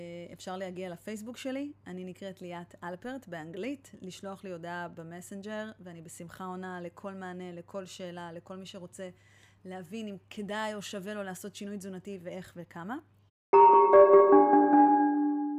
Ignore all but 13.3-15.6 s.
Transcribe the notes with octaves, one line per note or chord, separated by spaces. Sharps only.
G4 A#5
G4
G4 D5
G4
D4
D4
D4